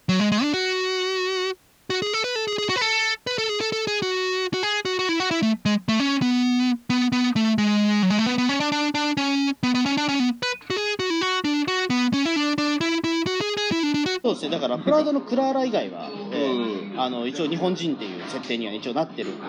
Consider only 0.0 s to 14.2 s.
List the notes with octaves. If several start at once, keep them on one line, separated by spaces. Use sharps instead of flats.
F#3
G#3
G#3
D4
F#4
F#4
G#4
A4
B4
A4
G#4
G#4
F#4
B4
A4
B4
A4
G#4
A4
A4
G#4
F#4
F#4
G#4
F#4
F#4
E4
F#4
E4
A3
G#3
A3
C#4
B3
B3
B3
A3
G#3
F#3
G#3
A3
B3
B3
C#4
D4
D4
D4
C#4
B3
B3
C#4
D4
C#4
B3
B4
F#4
G#4
F#4
E4
F#4
D4
F#4
B3
C#4
E4
D4
D4
E4
E4
F#4
G#4
G#4
E4
D4
D4
F#4